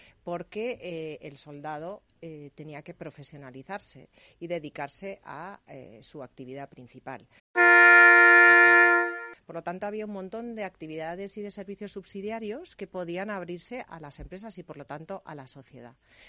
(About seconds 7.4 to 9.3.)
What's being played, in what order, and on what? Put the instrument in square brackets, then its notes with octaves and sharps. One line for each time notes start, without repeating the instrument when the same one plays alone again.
[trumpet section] F4 A#4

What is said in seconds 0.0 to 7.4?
porque eh, el soldado tenía que profesionalizarse y dedicarse a su actividad principal.